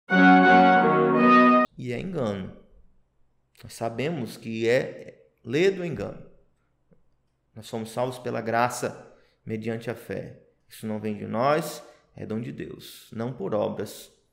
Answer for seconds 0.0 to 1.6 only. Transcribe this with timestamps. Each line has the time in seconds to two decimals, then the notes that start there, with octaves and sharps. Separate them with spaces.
0.10 F#3 C#4 F#5
0.45 F#3 A#3 C#4 F#5
0.79 D#3 F#3 A#3 C#4
1.14 F#3 B3 D#5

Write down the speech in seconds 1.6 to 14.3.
E é engano. Nós sabemos que é ledo engano. Nós somos salvos pela graça mediante a fé. Isso não vem de nós, é dom de Deus, não por obras,